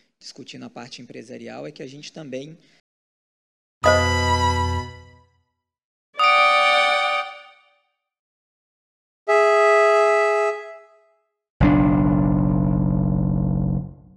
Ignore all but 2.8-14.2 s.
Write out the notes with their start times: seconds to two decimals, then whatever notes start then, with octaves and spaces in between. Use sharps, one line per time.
3.84 F2 B2 C5 D#5 B5 D#6
6.19 D5 F#5 G5 D#6 D7
9.28 G#4 E5
11.60 F#1 B1 D4